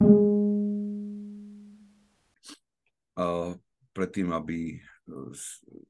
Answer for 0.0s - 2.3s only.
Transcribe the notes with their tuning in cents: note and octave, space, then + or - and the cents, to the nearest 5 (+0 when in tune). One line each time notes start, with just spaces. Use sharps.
G#3 -10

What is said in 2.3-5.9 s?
a predtým, aby,